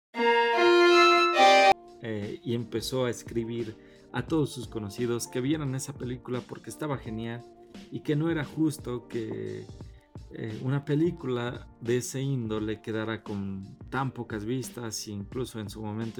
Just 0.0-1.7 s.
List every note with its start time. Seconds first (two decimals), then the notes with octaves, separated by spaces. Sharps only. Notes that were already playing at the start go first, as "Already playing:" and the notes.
0.15 A#3 A#5
0.55 F4
0.91 E6
1.35 C4 G4 D5 D#5